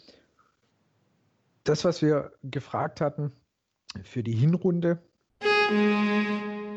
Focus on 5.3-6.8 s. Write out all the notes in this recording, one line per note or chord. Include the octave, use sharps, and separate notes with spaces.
G#4
G#3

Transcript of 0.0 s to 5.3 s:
Das, was wir gefragt hatten, für die Hinrunde,